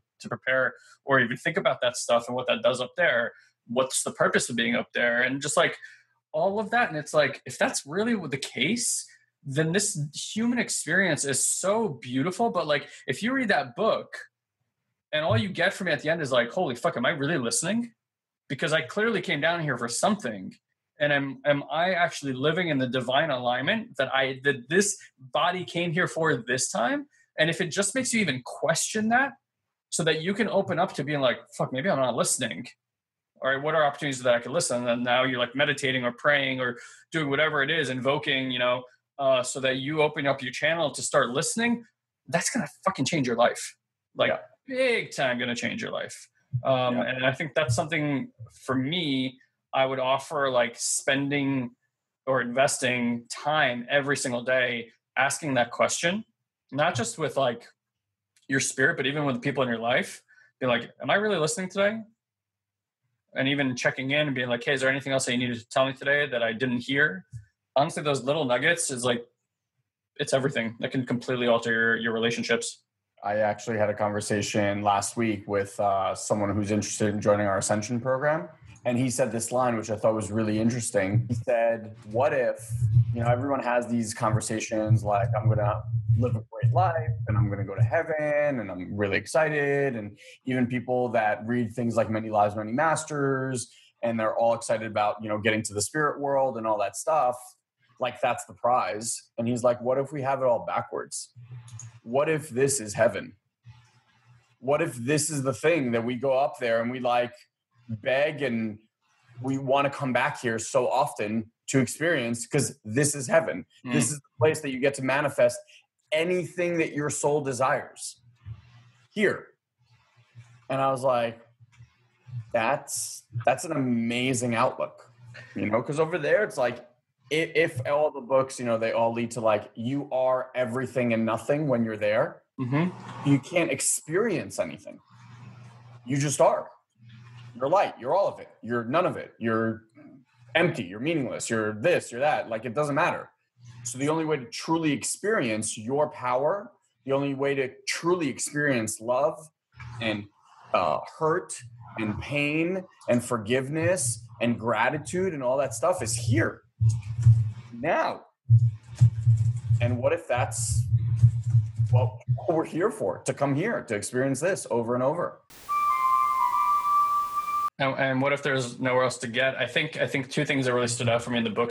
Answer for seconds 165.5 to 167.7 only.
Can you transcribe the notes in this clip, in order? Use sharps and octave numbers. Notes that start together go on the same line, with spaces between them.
D6
C6
D6
C6
B5
D6
D6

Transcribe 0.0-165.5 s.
to prepare or even think about that stuff and what that does up there. What's the purpose of being up there? And just like all of that. And it's like if that's really the case then this human experience is so beautiful. But like if you read that book and all you get from me at the end is like holy fuck am i really listening because i clearly came down here for something. And am am i actually living in the divine alignment that i that this body came here for this time? And if it just makes you even question that so that you can open up to being like fuck maybe i'm not listening. All right what are opportunities that i could listen? And now you're like meditating or praying or doing whatever it is invoking you know uh, so that you open up your channel to start listening that's gonna fucking change your life. Like yeah. big time gonna change your life um, yeah. and i think that's something for me I would offer like spending or investing time every single day asking that question, not just with like your spirit, but even with the people in your life. Be like, am I really listening today? And even checking in and being like, hey, is there anything else that you needed to tell me today that I didn't hear? Honestly, those little nuggets is like, it's everything that can completely alter your, your relationships. I actually had a conversation last week with uh, someone who's interested in joining our Ascension program. And he said this line which i thought was really interesting. He said what if you know everyone has these conversations like i'm gonna live a great life and i'm gonna go to heaven and i'm really excited. And even people that read things like many lives many masters and they're all excited about you know getting to the spirit world and all that stuff like that's the prize. And he's like what if we have it all backwards what if this is heaven what if this is the thing that we go up there and we like beg and we want to come back here so often to experience because this is heaven. Mm. This is the place that you get to manifest anything that your soul desires here. And I was like, that's that's an amazing outlook, you know, because over there it's like if, if, all the books, you know, they all lead to like you are everything and nothing when you're there. Mm-hmm. You can't experience anything. You just are. You're light. You're all of it. You're none of it. You're empty. You're meaningless. You're this. You're that. Like it doesn't matter. So the only way to truly experience your power, the only way to truly experience love and uh, hurt and pain and forgiveness and gratitude and all that stuff is here now. And what if that's what we're here for? To come here to experience this over and over.